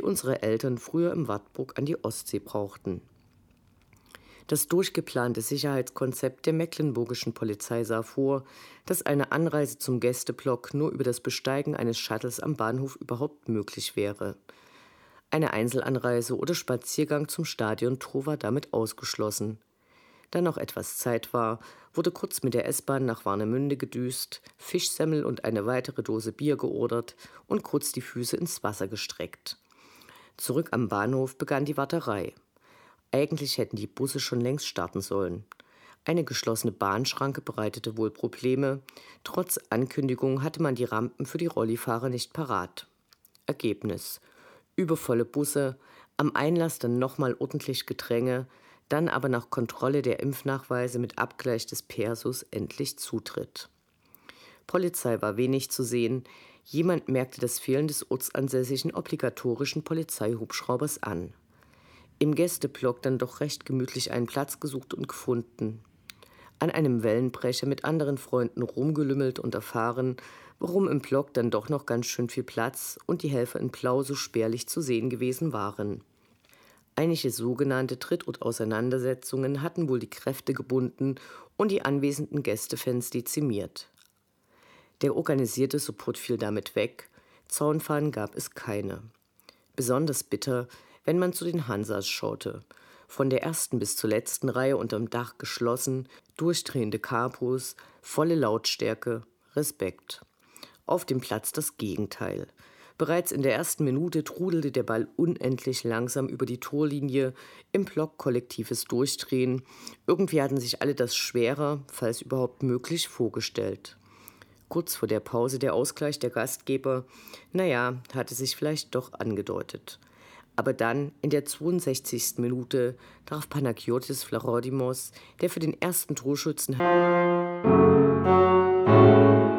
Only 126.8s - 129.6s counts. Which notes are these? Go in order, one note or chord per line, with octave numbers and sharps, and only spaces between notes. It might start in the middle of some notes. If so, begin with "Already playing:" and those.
Already playing: F3
F#2 C#3 F#3 A3
F#3
A2 G#3 A3 C#4 F#4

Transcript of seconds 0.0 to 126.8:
unsere Eltern früher im Wartburg an die Ostsee brauchten. Das durchgeplante Sicherheitskonzept der mecklenburgischen Polizei sah vor, dass eine Anreise zum Gästeblock nur über das Besteigen eines Shuttles am Bahnhof überhaupt möglich wäre. Eine Einzelanreise oder Spaziergang zum Stadiontor war damit ausgeschlossen. Da noch etwas Zeit war, wurde kurz mit der S-Bahn nach Warnemünde gedüst, Fischsemmel und eine weitere Dose Bier geordert und kurz die Füße ins Wasser gestreckt. Zurück am Bahnhof begann die Warterei. Eigentlich hätten die Busse schon längst starten sollen. Eine geschlossene Bahnschranke bereitete wohl Probleme. Trotz Ankündigung hatte man die Rampen für die Rollifahrer nicht parat. Ergebnis: Übervolle Busse, am Einlass dann nochmal ordentlich Gedränge, dann aber nach Kontrolle der Impfnachweise mit Abgleich des Persus endlich Zutritt. Polizei war wenig zu sehen. Jemand merkte das Fehlen des ortsansässigen obligatorischen Polizeihubschraubers an. Im Gästeblock dann doch recht gemütlich einen Platz gesucht und gefunden an einem Wellenbrecher mit anderen Freunden rumgelümmelt und erfahren, warum im Block dann doch noch ganz schön viel Platz und die Helfer in Blau so spärlich zu sehen gewesen waren. Einige sogenannte Tritt- und Auseinandersetzungen hatten wohl die Kräfte gebunden und die anwesenden Gästefans dezimiert. Der organisierte Support fiel damit weg, Zaunfahnen gab es keine. Besonders bitter, wenn man zu den Hansas schaute– von der ersten bis zur letzten Reihe unterm Dach geschlossen, durchdrehende Kapus, volle Lautstärke, Respekt. Auf dem Platz das Gegenteil. Bereits in der ersten Minute trudelte der Ball unendlich langsam über die Torlinie, im Block kollektives Durchdrehen. Irgendwie hatten sich alle das schwerer, falls überhaupt möglich, vorgestellt. Kurz vor der Pause der Ausgleich der Gastgeber, naja, hatte sich vielleicht doch angedeutet. Aber dann, in der 62. Minute, traf Panagiotis Flarodimos, der für den ersten Torschützen